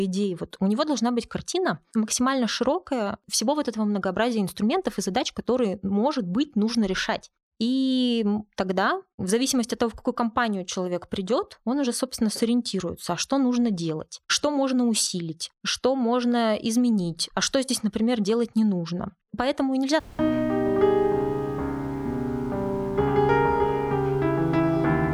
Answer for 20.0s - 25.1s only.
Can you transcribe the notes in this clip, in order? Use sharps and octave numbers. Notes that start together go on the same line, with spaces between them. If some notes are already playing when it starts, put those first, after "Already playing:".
B2 D#4
G4
G3
G4
G#4
C#2
C#2
B2
G3
C#2 G#4
G4
G#4
A#4
C#2
G#4
C#3 G4
E4
E3
E4
G4
D#2 E4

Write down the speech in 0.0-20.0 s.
идее, вот у него должна быть картина максимально широкая всего вот этого многообразия инструментов и задач, которые, может быть, нужно решать. И тогда, в зависимости от того, в какую компанию человек придет, он уже, собственно, сориентируется, а что нужно делать, что можно усилить, что можно изменить, а что здесь, например, делать не нужно. Поэтому нельзя